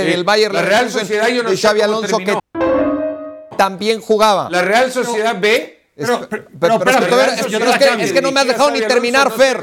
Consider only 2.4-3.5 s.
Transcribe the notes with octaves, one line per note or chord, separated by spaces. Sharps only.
E4
C5
C#4
D4
D#5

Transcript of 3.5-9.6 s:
que también jugaba. La Real Sociedad B. Pero- Es- pero- pero- pero pero es que es no me has dejado ni terminar, Fer.